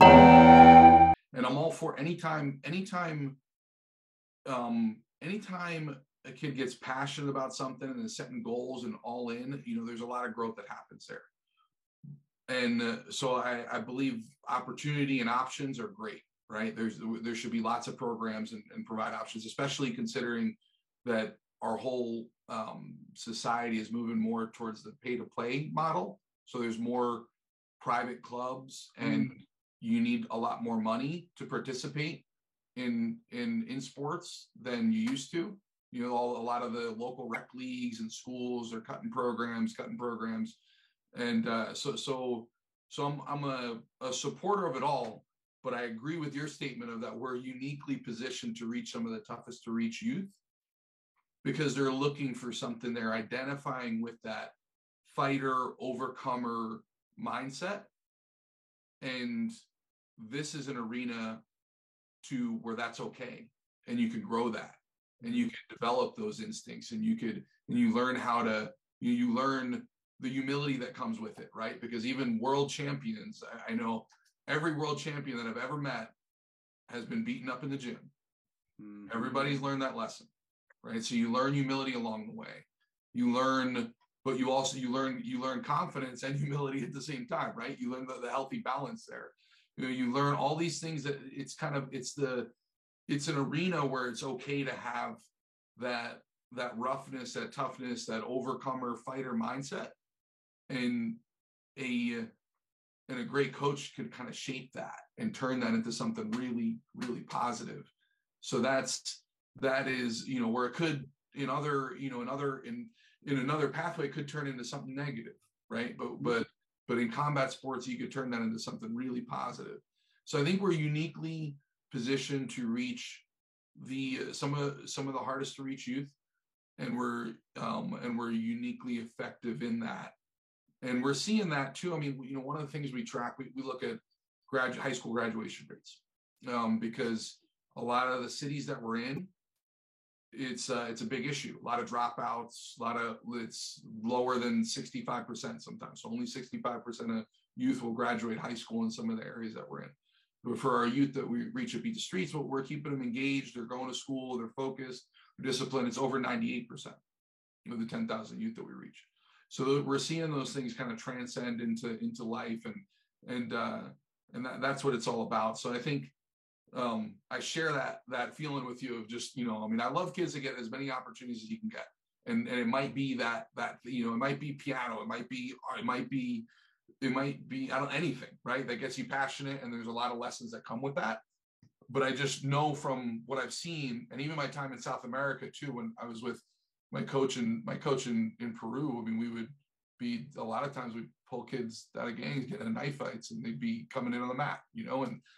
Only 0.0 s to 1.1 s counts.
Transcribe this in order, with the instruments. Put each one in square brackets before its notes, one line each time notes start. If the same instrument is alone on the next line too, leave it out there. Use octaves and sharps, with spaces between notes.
[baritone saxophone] E2 [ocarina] E4 [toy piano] C#5 F#5 A#5 [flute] G5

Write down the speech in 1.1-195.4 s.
And I'm all for anytime anytime um anytime a kid gets passionate about something and is setting goals and all in, you know, there's a lot of growth that happens there. And uh, so I, I believe opportunity and options are great, right? There's there should be lots of programs and, and provide options, especially considering that our whole um, society is moving more towards the pay to play model. So there's more private clubs, and you need a lot more money to participate in in in sports than you used to you know all, a lot of the local rec leagues and schools are cutting programs cutting programs and uh, so so so i'm, I'm a, a supporter of it all but i agree with your statement of that we're uniquely positioned to reach some of the toughest to reach youth because they're looking for something they're identifying with that fighter overcomer mindset. And this is an arena to where that's okay. And you can grow that and you can develop those instincts and you could and you learn how to you, you learn the humility that comes with it right? Because even world champions I, I know every world champion that i've ever met has been beaten up in the gym. Mhm. everybody's learned that lesson right? So you learn humility along the way. You learn but you also you learn you learn confidence and humility at the same time right? You learn the, the healthy balance there. You know you learn all these things that it's kind of it's the it's an arena where it's okay to have that that roughness that toughness that overcomer fighter mindset and a and a great coach could kind of shape that and turn that into something really really positive so that's that is you know where it could in other you know in other in in another pathway could turn into something negative right but but but in combat sports, you could turn that into something really positive. So I think we're uniquely positioned to reach the some of some of the hardest to reach youth, and we're um, and we're uniquely effective in that. And we're seeing that too. I mean, you know, one of the things we track, we, we look at high school graduation rates um, because a lot of the cities that we're in, it's uh, it's a big issue. A lot of dropouts, a lot of it's lower than 65% sometimes. So only 65% of youth will graduate high school in some of the areas that we're in. But for our youth that we reach at Beat the Streets, but we're keeping them engaged, they're going to school, they're focused, they're disciplined. It's over 98% of the 10,000 youth that we reach. So we're seeing those things kind of transcend into into life and and uh, and that, that's what it's all about. So I think um, I share that that feeling with you of just you know I mean I love kids to get as many opportunities as you can get and and it might be that that you know it might be piano it might be it might be it might be I don't anything right that gets you passionate and there's a lot of lessons that come with that but I just know from what I've seen and even my time in South America too when I was with my coach and my coach in in Peru I mean we would be a lot of times we pull kids out of gangs get in knife fights and they'd be coming in on the mat you know and